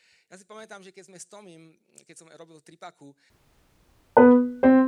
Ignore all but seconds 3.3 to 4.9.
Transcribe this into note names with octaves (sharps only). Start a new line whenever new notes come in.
B3 B4
C4 C5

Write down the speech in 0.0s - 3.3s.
Ja si pamätám, že keď sme s Tomím, keď som robil Tripaku,